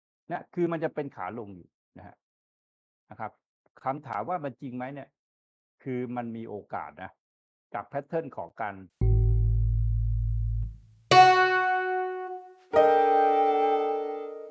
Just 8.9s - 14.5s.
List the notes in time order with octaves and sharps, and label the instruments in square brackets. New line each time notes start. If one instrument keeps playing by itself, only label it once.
[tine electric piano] G#1 A2
[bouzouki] F#4
[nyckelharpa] D4 A4 [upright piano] A#4 D#5 [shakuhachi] G5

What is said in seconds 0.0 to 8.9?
เนี่ยคือมันจะเป็นขาลงอยู่นะฮะนะครับคำถามว่ามันจริงไหมเนี่ยคือมันมีโอกาสนะกับแพทเทิร์นของการ